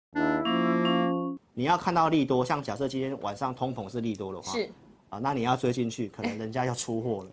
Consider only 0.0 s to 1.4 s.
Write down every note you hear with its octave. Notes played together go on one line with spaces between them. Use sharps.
D#2 D4 E4
F3 A#3 C#4
C#4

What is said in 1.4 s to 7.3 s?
你要看到利多，像假设今天晚上通膨是利多的话，是啊，那你要追进去，可能人家要出货了。